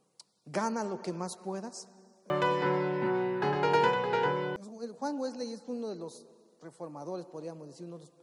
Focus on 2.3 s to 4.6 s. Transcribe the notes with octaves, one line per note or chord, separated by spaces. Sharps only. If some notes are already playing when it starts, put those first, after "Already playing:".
Already playing: D3 F#3 D5
B4
D3 F#3 B4
B2 F#3
D3 F#3 G#4
G#4
A#4
A#4
B2 F#3 B4
B4
G#4
A#4
D3 F#3 B4